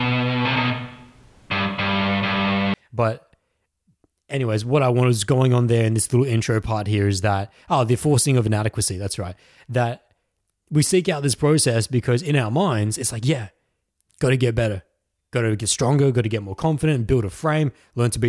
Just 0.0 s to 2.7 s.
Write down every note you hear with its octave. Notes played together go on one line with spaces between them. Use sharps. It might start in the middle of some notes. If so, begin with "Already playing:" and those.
Already playing: B2
C3
B2
G2
G2
G2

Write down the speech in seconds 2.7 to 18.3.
But, anyways, what I was going on there in this little intro part here is that oh, the forcing of inadequacy. That's right. That we seek out this process because in our minds, it's like, yeah, got to get better, got to get stronger, got to get more confident, build a frame, learn to be